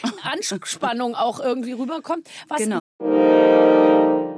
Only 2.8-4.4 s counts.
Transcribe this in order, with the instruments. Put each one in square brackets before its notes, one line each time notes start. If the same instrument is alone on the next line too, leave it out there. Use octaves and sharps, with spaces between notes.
[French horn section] D3 F3 G3 A#3 D#4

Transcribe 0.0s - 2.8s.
Anspannung auch irgendwie rüberkommt was Genau.